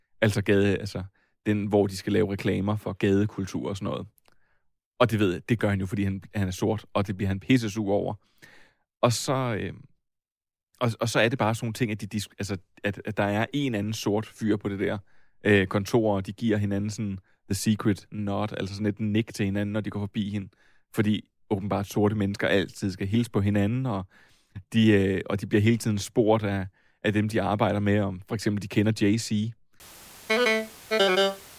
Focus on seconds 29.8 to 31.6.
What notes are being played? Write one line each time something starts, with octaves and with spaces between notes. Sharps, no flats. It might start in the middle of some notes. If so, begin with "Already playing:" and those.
A3
B3
A3
A3
G3
F#3
G3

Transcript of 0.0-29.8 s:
Altså gade, altså den, hvor de skal lave reklamer for gadekultur og sådan noget. Og det ved jeg, det gør han jo, fordi han, han er sort, og det bliver han pissesug over. Og så, øh, og, og så er det bare sådan nogle ting, at, de, altså, at, at der er en anden sort fyr på det der øh, kontor, og de giver hinanden sådan the secret nod, altså sådan et nik til hinanden, når de går forbi hende. Fordi åbenbart sorte mennesker altid skal hilse på hinanden, og de, øh, og de bliver hele tiden spurgt af, af dem, de arbejder med, om for eksempel de kender JC,